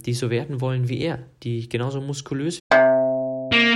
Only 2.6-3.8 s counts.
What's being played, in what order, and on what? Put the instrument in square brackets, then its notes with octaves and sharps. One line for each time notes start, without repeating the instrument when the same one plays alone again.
[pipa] C3
[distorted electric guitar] A#3